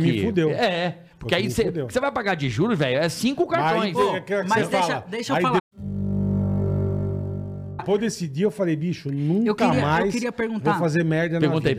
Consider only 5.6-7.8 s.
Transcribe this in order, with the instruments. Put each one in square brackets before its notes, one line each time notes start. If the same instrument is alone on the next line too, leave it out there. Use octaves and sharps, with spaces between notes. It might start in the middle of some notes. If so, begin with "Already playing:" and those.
[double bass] G1 G3